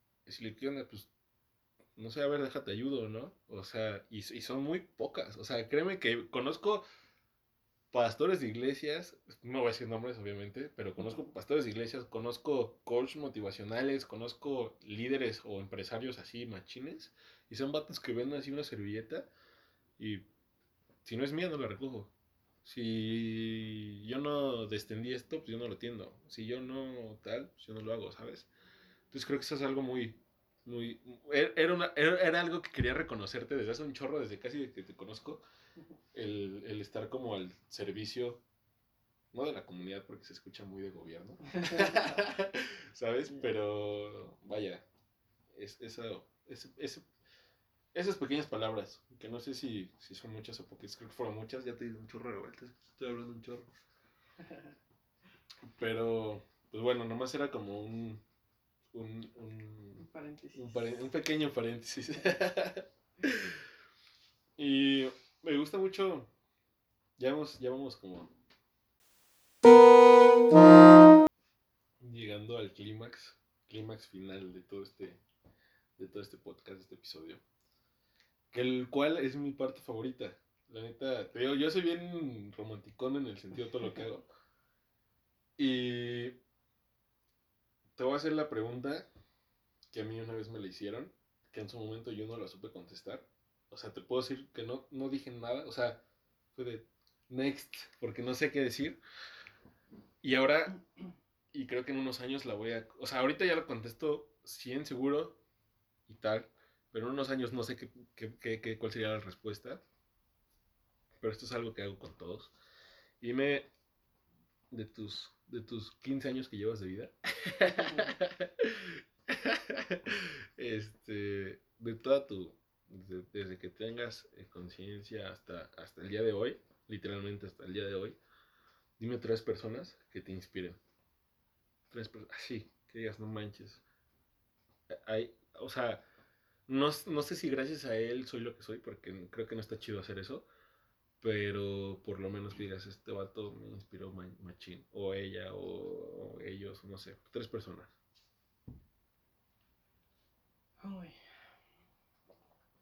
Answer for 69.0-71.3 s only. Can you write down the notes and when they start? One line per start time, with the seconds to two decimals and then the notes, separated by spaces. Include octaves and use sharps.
69.65 B3 A#4
70.53 F3 D#4